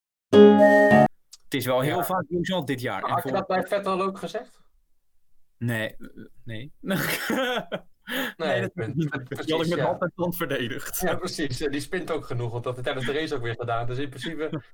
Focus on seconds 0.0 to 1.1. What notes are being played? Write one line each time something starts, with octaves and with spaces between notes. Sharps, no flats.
G#3 C#4 G#4
D#5
D2